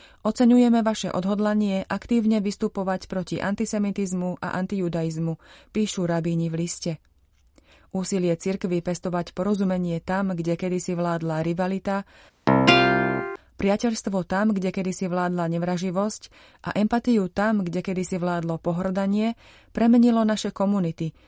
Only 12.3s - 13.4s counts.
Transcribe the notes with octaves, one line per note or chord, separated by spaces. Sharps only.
C2
F4 G4 F5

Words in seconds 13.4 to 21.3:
priateľstvo tam, kde kedysi vládla nevraživosť a empatiu tam, kde kedysi vládlo pohrdanie, premenilo naše komunity